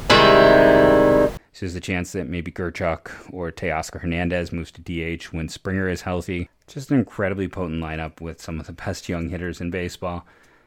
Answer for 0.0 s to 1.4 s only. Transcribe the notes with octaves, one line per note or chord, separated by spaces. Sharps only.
C3 D#3 G3 G#3 E4 E5